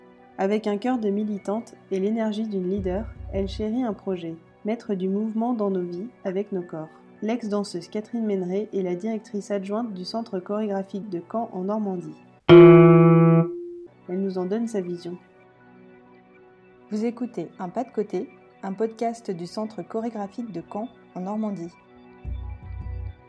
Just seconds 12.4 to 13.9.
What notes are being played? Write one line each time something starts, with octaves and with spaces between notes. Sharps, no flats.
E3 F4